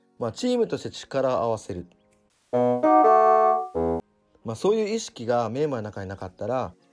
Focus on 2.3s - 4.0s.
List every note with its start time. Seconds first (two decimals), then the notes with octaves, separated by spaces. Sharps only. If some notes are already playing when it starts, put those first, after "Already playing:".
2.53 B2
2.83 D#4 F#4 F#5 D6
3.04 A3
3.74 E2